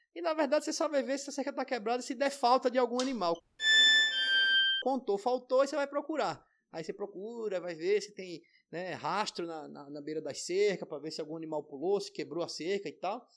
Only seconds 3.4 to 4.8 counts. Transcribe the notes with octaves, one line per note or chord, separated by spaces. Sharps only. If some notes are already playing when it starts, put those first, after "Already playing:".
A6
G6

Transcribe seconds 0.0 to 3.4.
E na verdade você só vai ver se a cerca está quebrada se der falta de algum animal.